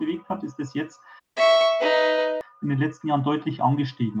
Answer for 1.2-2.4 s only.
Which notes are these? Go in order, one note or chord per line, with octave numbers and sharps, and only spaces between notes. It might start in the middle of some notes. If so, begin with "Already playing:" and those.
E5 C#6
D#4 B4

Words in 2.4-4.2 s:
in den letzten Jahren deutlich angestiegen.